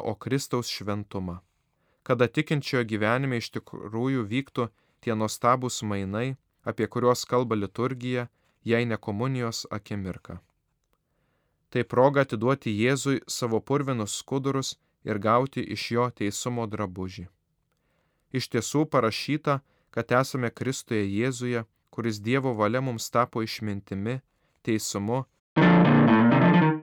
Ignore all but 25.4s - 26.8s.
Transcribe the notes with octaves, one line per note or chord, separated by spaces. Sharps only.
D#3
D3 F3
A#2 D3
A2
A#2
C3 D#3
D3 F3
F3
D#3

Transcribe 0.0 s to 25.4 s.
o Kristaus šventumą. Kada tikinčiojo gyvenime iš tikrųjų vyktų tie nuostabūs mainai, apie kuriuos kalba liturgija, jei ne komunijos akimirka. Tai proga atiduoti Jėzui savo purvinus skudurus ir gauti iš jo teisumo drabužį. Iš tiesų parašyta, kad esame Kristuje Jėzuje, kuris Dievo valia mums tapo išmintimi, teisumu,